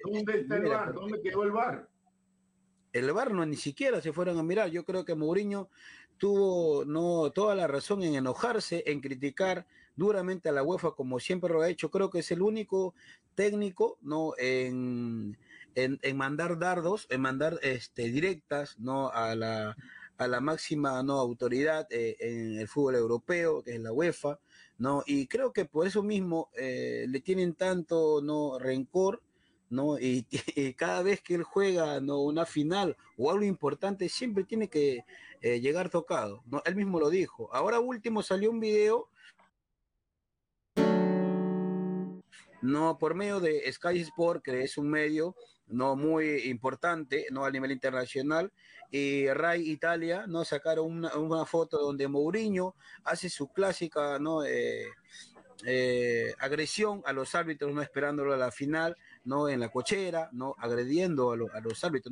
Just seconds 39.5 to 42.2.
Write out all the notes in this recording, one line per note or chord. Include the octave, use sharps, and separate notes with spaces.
D#3 F#3 A3 C#4 D4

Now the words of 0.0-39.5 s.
¿Dónde está el bar? ¿Dónde quedó el bar? El bar no ni siquiera se fueron a mirar. Yo creo que Mourinho tuvo no toda la razón en enojarse, en criticar duramente a la UEFA como siempre lo ha hecho. Creo que es el único técnico no en en, mandar dardos, en mandar este, directas ¿no? a, la, a la máxima ¿no? autoridad eh, en el fútbol europeo, que es la UEFA, ¿no? Y creo que por eso mismo eh, le tienen tanto ¿no? rencor, ¿no? Y, cada vez que él juega ¿no? una final o algo importante, siempre tiene que eh, llegar tocado, ¿no? Él mismo lo dijo. Ahora último salió un video